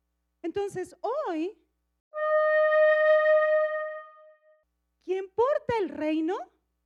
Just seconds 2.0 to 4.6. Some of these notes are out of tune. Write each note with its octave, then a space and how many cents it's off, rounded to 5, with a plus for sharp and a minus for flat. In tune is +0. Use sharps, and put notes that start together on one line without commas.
D#5 -15